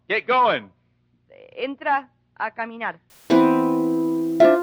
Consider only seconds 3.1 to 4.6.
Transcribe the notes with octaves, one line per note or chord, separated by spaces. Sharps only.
E3 B3 C4 B4
D4 F4 C5 E5